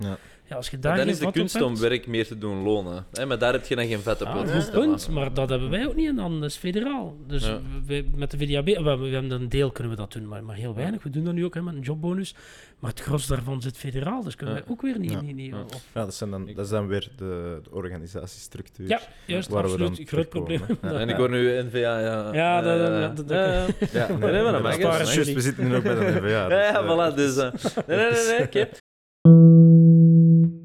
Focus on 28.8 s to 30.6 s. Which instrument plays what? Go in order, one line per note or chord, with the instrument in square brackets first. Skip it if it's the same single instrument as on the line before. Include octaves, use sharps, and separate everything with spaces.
[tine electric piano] E3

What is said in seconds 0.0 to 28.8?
Ja. Ja, als je daar dan geen is de kunst om werk meer te doen lonen. Hè? Maar daar heb je dan geen vet op. ja, systeem, punt, maar dat hebben wij ook niet en dan is het federaal. Dus Ja. wij, met de VDAB, we, we hebben een deel kunnen we dat doen, maar, maar heel weinig. We doen dat nu ook hè, met een jobbonus. Maar het gros daarvan zit federaal, dus kunnen Ja. wij ook weer niet... Ja. niet, niet Ja. op- Ja, dat, zijn dan, dat is dan weer de, de organisatiestructuur. ja, juist, waar we absoluut. dan Groot probleem. Ja, en ik hoor nu NVA, ja. Ja, dat- eh, dat- dat- ja, ja. Ja, Nee, nee, maar dat we zitten nu ook bij de. Ja, dus, ja, eh, voilà. Dus, eh, nee, nee, nee, nee, oké.